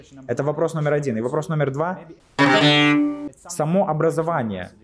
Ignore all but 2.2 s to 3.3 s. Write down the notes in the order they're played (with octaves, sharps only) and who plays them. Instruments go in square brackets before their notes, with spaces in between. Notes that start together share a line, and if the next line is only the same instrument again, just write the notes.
[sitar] C#3
C3
G#3
D3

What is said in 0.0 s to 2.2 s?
Это вопрос номер один. И вопрос номер два.